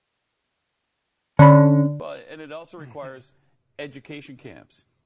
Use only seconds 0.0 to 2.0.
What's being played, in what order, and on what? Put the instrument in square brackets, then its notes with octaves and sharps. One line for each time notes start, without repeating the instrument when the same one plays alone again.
[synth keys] D3 [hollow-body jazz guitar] C#4 B5